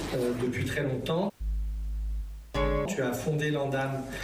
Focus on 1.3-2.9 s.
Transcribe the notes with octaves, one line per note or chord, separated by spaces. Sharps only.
G#1
G#1 D3 G#3 C#5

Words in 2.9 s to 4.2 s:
Tu as fondé l'Andam